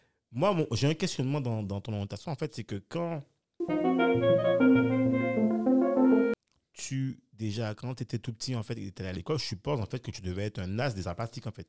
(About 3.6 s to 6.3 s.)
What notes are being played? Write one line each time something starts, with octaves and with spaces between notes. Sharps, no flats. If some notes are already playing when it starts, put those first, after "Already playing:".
Already playing: F4
F3 D#4
C4 F#4
F4 A#4
A#2
C#5
F3
D#5
F4 C#5
C4 A#4
A#2 A#4
C4 C5
A#2
C5
F4
A3
F4
C4
F4 C#5
C4 A4
A#4
A3